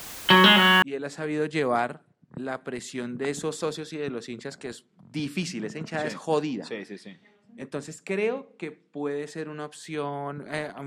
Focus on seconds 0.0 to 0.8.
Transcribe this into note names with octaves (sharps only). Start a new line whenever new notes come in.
F#3
G#3
F#3